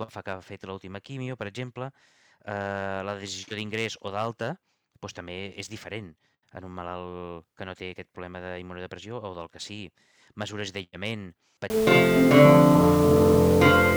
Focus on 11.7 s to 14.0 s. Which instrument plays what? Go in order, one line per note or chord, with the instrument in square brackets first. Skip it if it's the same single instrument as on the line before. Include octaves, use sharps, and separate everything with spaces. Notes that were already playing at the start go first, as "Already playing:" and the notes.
Already playing: [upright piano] A3
[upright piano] C3 [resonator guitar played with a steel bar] F3
[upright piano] C4
[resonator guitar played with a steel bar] D3
[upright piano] F3
F2
F1
F1
[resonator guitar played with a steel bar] F3 [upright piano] D4